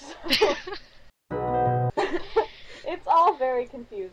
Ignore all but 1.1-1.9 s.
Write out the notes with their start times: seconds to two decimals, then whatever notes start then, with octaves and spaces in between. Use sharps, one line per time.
1.30 B1 B4
1.48 B3
1.54 C5
1.65 B2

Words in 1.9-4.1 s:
it's all very confusing.